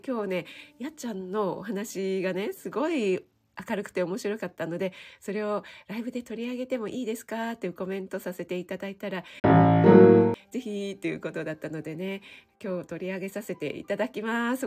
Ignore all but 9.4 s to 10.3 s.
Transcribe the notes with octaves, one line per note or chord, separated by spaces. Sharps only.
A1
A2 F#3 A#3